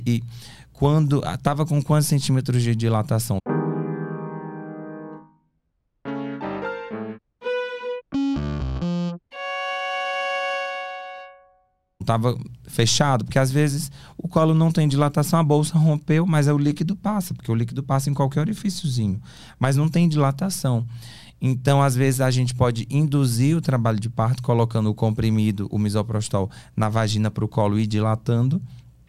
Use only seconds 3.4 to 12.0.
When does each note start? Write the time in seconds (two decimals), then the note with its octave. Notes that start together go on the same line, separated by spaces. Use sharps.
3.46 D#3 E3 G3 G#3 B3
6.05 C#3 A3 C#4
6.41 G1 G3 D#4 G4 A5
6.62 A#4 C5 A5 F6
6.91 A2 G#3 A3
7.42 B4
8.14 C#4
8.36 D2
8.60 C2
8.82 F3
9.36 C#5 F#5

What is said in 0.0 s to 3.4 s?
E quando estava com quantos centímetros de dilatação?